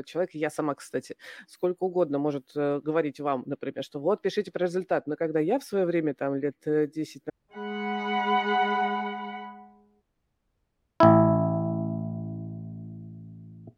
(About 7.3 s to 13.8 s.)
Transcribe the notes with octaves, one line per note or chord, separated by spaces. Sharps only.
G#3 F#5 B5
A1 E4